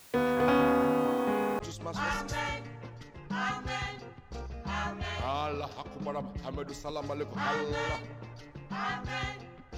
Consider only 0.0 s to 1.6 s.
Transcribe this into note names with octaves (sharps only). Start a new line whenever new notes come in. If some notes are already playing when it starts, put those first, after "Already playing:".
D#2 B3
D#2 B3
C#4
D#2
D#2
D#3
G#3